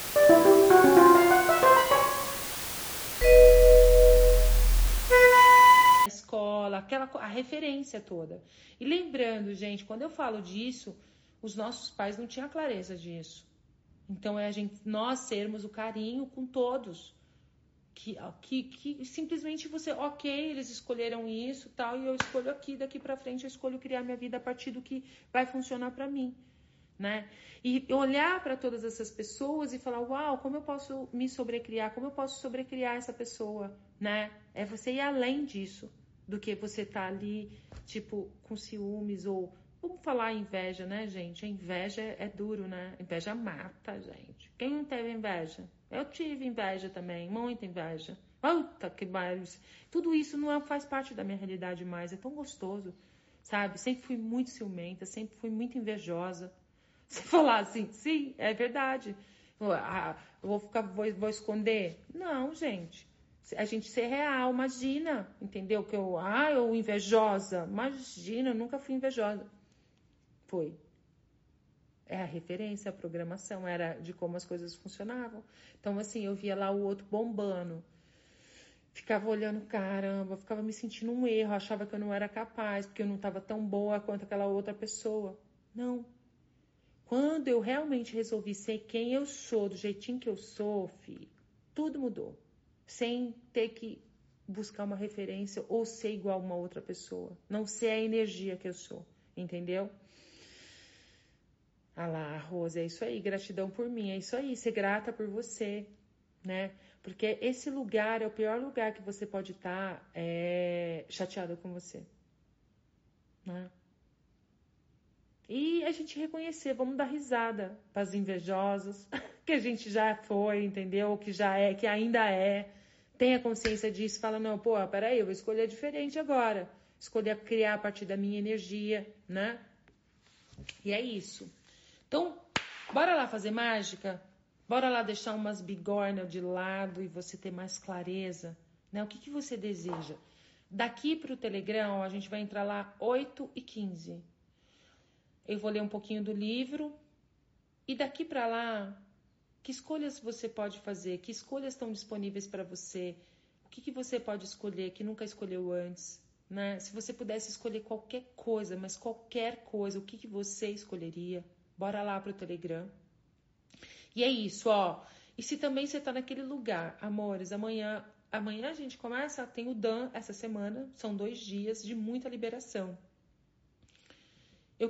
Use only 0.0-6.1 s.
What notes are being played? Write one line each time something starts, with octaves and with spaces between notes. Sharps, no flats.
D5
E4
G4
F#4
C#4
F4
F5
F#5
E5
C5
B5
C#5
E1 B4 D#5
B4
B5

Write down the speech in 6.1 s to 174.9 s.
escola, aquela a referência toda. E lembrando, gente, quando eu falo disso, os nossos pais não tinham clareza disso. Então é a gente nós sermos o carinho com todos. Que, que, que simplesmente você, ok, eles escolheram isso, tal, e eu escolho aqui, daqui para frente eu escolho criar minha vida a partir do que vai funcionar para mim né? E olhar para todas essas pessoas e falar, uau, como eu posso me sobrecriar? Como eu posso sobrecriar essa pessoa, né? É você ir além disso do que você tá ali, tipo, com ciúmes ou Vamos falar inveja, né, gente? A inveja é duro, né? inveja mata, gente. Quem não teve inveja? Eu tive inveja também, muita inveja. Puta que mais. Tudo isso não é, faz parte da minha realidade mais. É tão gostoso, sabe? Sempre fui muito ciumenta, sempre fui muito invejosa. Você falar assim, sim, é verdade. Ah, eu vou ficar, vou, vou esconder? Não, gente. A gente ser real, imagina, entendeu? Que eu, ah, eu invejosa. Imagina, eu nunca fui invejosa. Foi. É a referência, a programação, era de como as coisas funcionavam. Então, assim, eu via lá o outro bombando. Ficava olhando, caramba, ficava me sentindo um erro, achava que eu não era capaz, porque eu não estava tão boa quanto aquela outra pessoa. Não, quando eu realmente resolvi ser quem eu sou, do jeitinho que eu sou, filho, tudo mudou. Sem ter que buscar uma referência ou ser igual a uma outra pessoa. Não ser a energia que eu sou, entendeu? Ah lá, Rosa, é isso aí, gratidão por mim, é isso aí, ser grata por você, né? Porque esse lugar é o pior lugar que você pode estar é, chateado com você, né? E a gente reconhecer, vamos dar risada para as invejosas, que a gente já foi, entendeu? Que já é, que ainda é. Tenha consciência disso, fala, não, pô, peraí, eu vou escolher diferente agora. Escolher criar a partir da minha energia, né? E é isso. Então, bora lá fazer mágica? Bora lá deixar umas bigornas de lado e você ter mais clareza, né? O que, que você deseja? Daqui para o Telegram, a gente vai entrar lá 8 e 15 eu vou ler um pouquinho do livro e daqui para lá, que escolhas você pode fazer? Que escolhas estão disponíveis para você? O que, que você pode escolher que nunca escolheu antes? Né? Se você pudesse escolher qualquer coisa, mas qualquer coisa, o que, que você escolheria? Bora lá para o Telegram, E é isso, ó. E se também você tá naquele lugar, amores, amanhã, amanhã a gente começa, tem o Dan essa semana, são dois dias de muita liberação. Eu